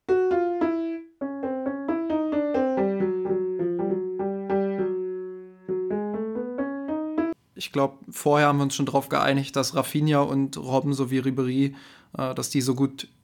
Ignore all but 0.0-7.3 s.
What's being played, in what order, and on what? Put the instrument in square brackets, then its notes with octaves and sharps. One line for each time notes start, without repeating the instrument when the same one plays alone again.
[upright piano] F#4
F4
E4
C#4
C4
C#4
E4
D#4
D4
C4
G3
F#3
G3
F#3
F3
G3
F#3
G3
G3
F#3
F#3
G#3
A3
B3
C#4
D#4
E4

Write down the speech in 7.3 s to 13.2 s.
ich glaube, vorher haben wir uns schon darauf geeinigt, dass Rafinha und Robben sowie Ribery, äh, dass die so gut